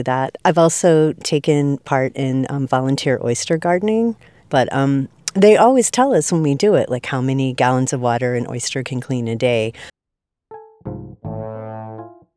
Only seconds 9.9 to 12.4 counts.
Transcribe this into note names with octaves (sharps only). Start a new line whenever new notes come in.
A4 G#5
C2 G#2 F3
G#1 A2 A3
C4
E4 F4 G#5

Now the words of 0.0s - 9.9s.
that, I've also taken part in um, volunteer oyster gardening. But um, they always tell us when we do it, like how many gallons of water an oyster can clean a day.